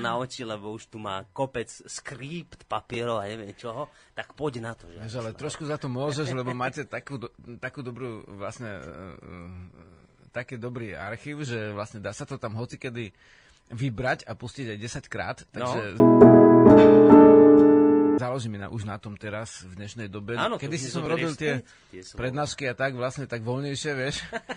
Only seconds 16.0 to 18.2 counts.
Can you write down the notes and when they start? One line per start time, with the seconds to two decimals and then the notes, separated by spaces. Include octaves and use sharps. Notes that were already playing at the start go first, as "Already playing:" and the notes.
Already playing: B2 G#3 B3 E4 G#4
16.21 B2 G#3 B3 E4 G#4
16.65 G#3 D4 A4
17.10 G#3 D4 A4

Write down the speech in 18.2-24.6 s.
založíme na, už na tom teraz v dnešnej dobe. Áno, Kedy si som robil tie, tie prednášky a tak vlastne tak voľnejšie, vieš.